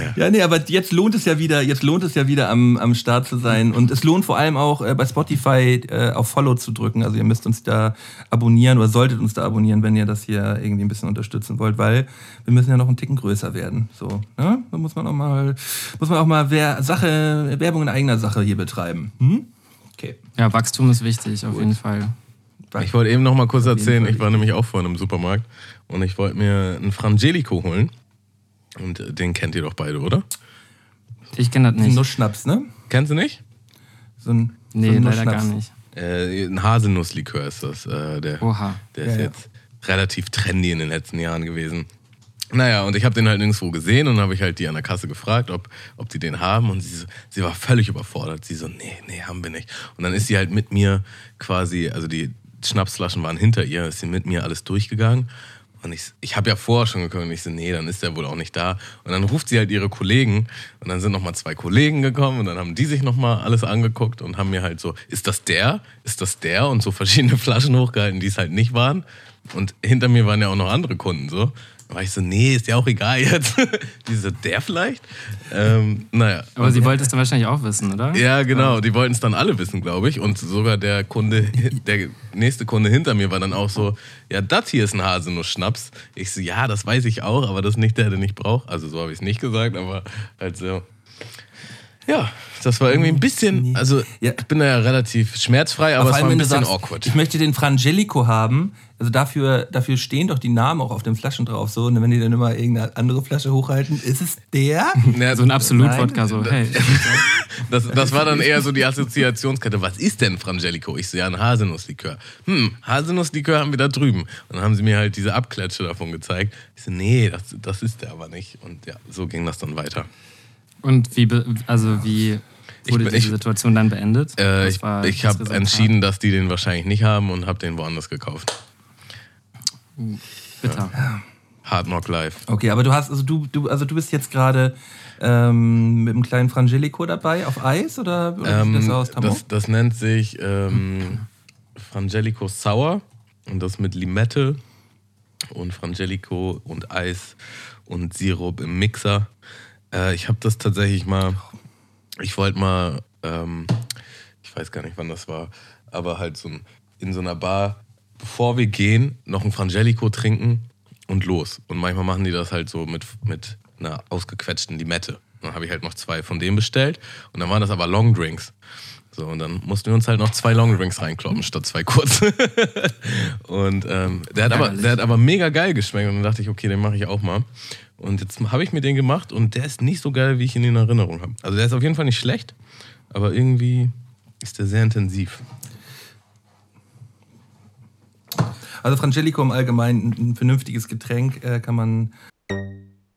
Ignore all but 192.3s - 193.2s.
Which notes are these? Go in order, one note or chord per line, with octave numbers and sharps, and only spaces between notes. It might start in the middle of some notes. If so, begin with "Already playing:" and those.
G2 G3 A#6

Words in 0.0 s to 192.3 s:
ja, nee, aber jetzt lohnt es ja wieder, jetzt lohnt es ja wieder am, am Start zu sein. Und es lohnt vor allem auch äh, bei Spotify äh, auf Follow zu drücken. Also ihr müsst uns da abonnieren oder solltet uns da abonnieren, wenn ihr das hier irgendwie ein bisschen unterstützen wollt, weil wir müssen ja noch einen Ticken größer werden. So, ne? Da muss man auch mal, muss man auch mal Wer Sache, Werbung in eigener Sache hier betreiben. Hm? Okay. Ja, Wachstum ist wichtig, auf Gut. jeden Fall. Ich wollte eben noch mal kurz erzählen, ich war nämlich auch vorhin im Supermarkt und ich wollte mir einen Frangelico holen. Und den kennt ihr doch beide, oder? Ich kenne das nicht. Nussschnaps, ne? Kennst du nicht? So ein, nee, so ein leider gar nicht. Äh, ein Haselnusslikör ist das. Äh, der, Oha. Der ist ja, jetzt ja. relativ trendy in den letzten Jahren gewesen. Naja, und ich habe den halt nirgendwo gesehen und habe ich halt die an der Kasse gefragt, ob, ob die den haben. Und sie, sie war völlig überfordert. Sie so, nee, nee, haben wir nicht. Und dann ist sie halt mit mir quasi, also die Schnapsflaschen waren hinter ihr, ist sie mit mir alles durchgegangen. Und ich, ich habe ja vorher schon gekommen und ich so, nee, dann ist der wohl auch nicht da. Und dann ruft sie halt ihre Kollegen und dann sind nochmal zwei Kollegen gekommen und dann haben die sich nochmal alles angeguckt und haben mir halt so, ist das der? Ist das der? Und so verschiedene Flaschen hochgehalten, die es halt nicht waren. Und hinter mir waren ja auch noch andere Kunden so. War ich so, nee, ist ja auch egal jetzt. Die so, der vielleicht? Ähm, naja. Aber sie wollte es dann wahrscheinlich auch wissen, oder? Ja, genau. Die wollten es dann alle wissen, glaube ich. Und sogar der Kunde, der nächste Kunde hinter mir war dann auch so, ja, das hier ist ein Haselnuss-Schnaps. Ich so, ja, das weiß ich auch, aber das ist nicht der, den ich brauche. Also so habe ich es nicht gesagt, aber halt so. Ja, das war irgendwie ein bisschen, also Ja. ich bin da ja relativ schmerzfrei, aber Vor es war ein bisschen sagst, awkward. Ich möchte den Frangelico haben. Also dafür, dafür stehen doch die Namen auch auf den Flaschen drauf. So, und wenn die dann immer irgendeine andere Flasche hochhalten, ist es der? Ja, So ein Absolut-Wodka, so, hey. Das, das war dann eher so die Assoziationskette. Was ist denn Frangelico? Ich so, ja, ein Haselnusslikör. Hm, Haselnusslikör haben wir da drüben. Und dann haben sie mir halt diese Abklatsche davon gezeigt. Ich so, nee, das, das ist der aber nicht. Und ja, so ging das dann weiter. Und wie, also wie wurde bin- diese ich- Situation dann beendet? Äh, ich ich habe entschieden, dass die den wahrscheinlich nicht haben und habe den woanders gekauft. Bitter. Hard Knock Live. Okay, aber du hast, also du, du, also du bist jetzt gerade ähm, mit einem kleinen Frangelico dabei auf Eis oder, oder wie sieht das aus, Tammo? das, das nennt sich ähm, Frangelico Sour und das mit Limette und Frangelico und Eis und Sirup im Mixer. Äh, ich habe das tatsächlich mal, ich wollte mal, ähm, ich weiß gar nicht, wann das war, aber halt so ein, in so einer Bar, bevor wir gehen, noch ein Frangelico trinken und los. Und manchmal machen die das halt so mit, mit einer ausgequetschten Limette. Dann habe ich halt noch zwei von dem bestellt und dann waren das aber Long Drinks. So, und dann mussten wir uns halt noch zwei Long Drinks reinkloppen, statt zwei kurze. und ähm, der, hat aber, der hat aber mega geil geschmeckt. Und dann dachte ich, okay, den mache ich auch mal. Und jetzt habe ich mir den gemacht und der ist nicht so geil, wie ich ihn in Erinnerung habe. Also der ist auf jeden Fall nicht schlecht, aber irgendwie ist der sehr intensiv. Also Frangelico im Allgemeinen, ein, vernünftiges Getränk äh, kann man,